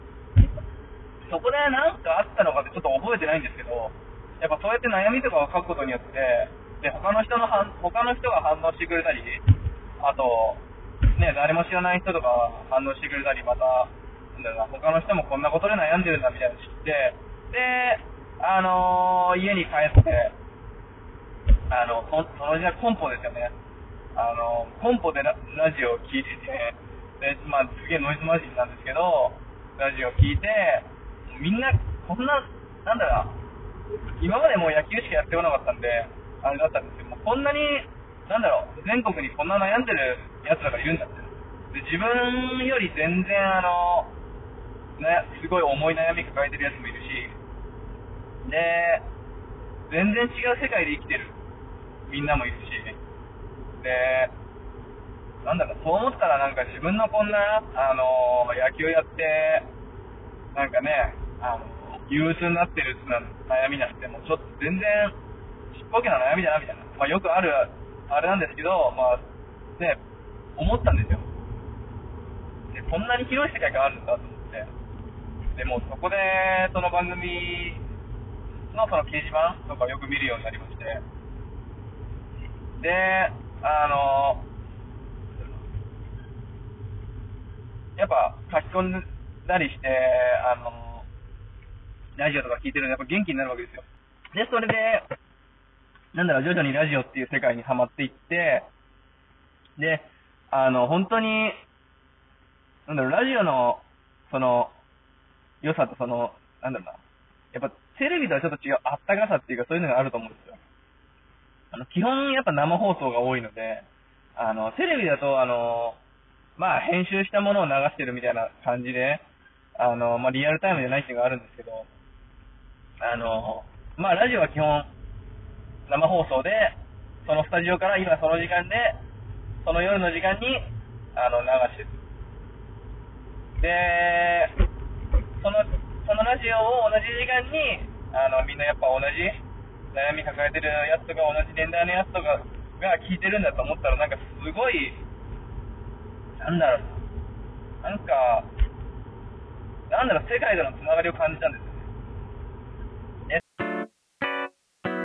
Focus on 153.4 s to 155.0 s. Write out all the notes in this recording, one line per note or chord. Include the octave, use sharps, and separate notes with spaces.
F#3 A3 D4 F4
C#4 F#4 B4 D5
F#3 B3 E4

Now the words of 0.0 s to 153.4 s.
そこで何かあったのかってちょっと覚えてないんですけど、やっぱそうやって悩みとかを書くことによって、で、他の人の反、他の人が反応してくれたり、あと、ね、誰も知らない人とか反応してくれたり、また、なんだろうな、他の人もこんなことで悩んでるんだみたいなの知って、で、あのー、家に帰って、あの、その時代コンポですよね。あの、コンポでララジオを聴いてて、で、まあ、すげえノイズマジンなんですけど、ラジオを聴いて、みんな、こんな、なんだろう、今までもう野球しかやってこなかったんで、あれだったんですけども、こんなに、なんだろう、全国にこんな悩んでる奴らがいるんだって。で、自分より全然あの、ね、すごい重い悩み抱えてる奴もいるし、で、全然違う世界で生きてる。みんなもいるし、で、なんだろ、そう思ったらなんか自分のこんな、あの野球やって、なんかね、あの、憂鬱になってる悩みなんて、もうちょっと全然、ちっぽけな悩みだな、みたいな。まあよくある、あれなんですけど、まあ、ね、思ったんですよ。で、こんなに広い世界があるんだと思って。で、もそこで、その番組のその掲示板とかよく見るようになりまして。で、あの、やっぱ書き込んだりして、あの、ラジオとか聞いてるのやっぱ元気になるわけですよ。で、それで、なんだろう、徐々にラジオっていう世界にはまっていって、で、あの、本当に、なんだろう、ラジオの、その、良さとその、なんだろうな。やっぱテレビとはちょっと違うあったかさっていうかそういうのがあると思うんですよ。あの、基本やっぱ生放送が多いので、あの、テレビだとあの、まあ編集したものを流してるみたいな感じで、あの、まあリアルタイムじゃないっていうのがあるんですけど、あの、まあラジオは基本生放送で、そのスタジオから今その時間で、その夜の時間に、あの、流してる。で、その、そのラジオを同じ時間に、あの、みんなやっぱ同じ悩み抱えてるやつとか同じ年代のやつとかが聞いてるんだと思ったら、なんかすごい、なんだろうな、んか、なんだろう、世界とのつながりを感じたんですよね。